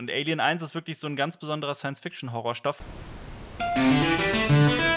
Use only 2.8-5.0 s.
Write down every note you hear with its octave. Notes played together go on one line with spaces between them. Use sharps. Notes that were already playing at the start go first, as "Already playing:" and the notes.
F5
C3
D3
E3
G3
A3
D3
B3
E4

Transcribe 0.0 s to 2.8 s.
Und Alien 1 ist wirklich so ein ganz besonderer Science-Fiction-Horrorstoff.